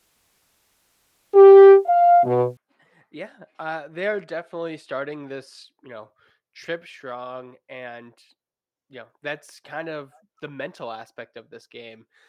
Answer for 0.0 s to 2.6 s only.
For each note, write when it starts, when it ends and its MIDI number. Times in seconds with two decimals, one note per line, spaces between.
1.33 1.73 67
1.86 2.19 77
2.23 2.43 47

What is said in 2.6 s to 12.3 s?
yeah, uh, they're definitely starting this, you know, trip strong, and you know that's kind of the mental aspect of this game.